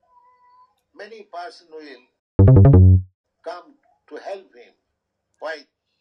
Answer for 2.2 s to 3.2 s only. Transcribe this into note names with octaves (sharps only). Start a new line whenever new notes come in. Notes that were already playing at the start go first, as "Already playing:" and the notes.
G2
C3
G2
C#3
F#2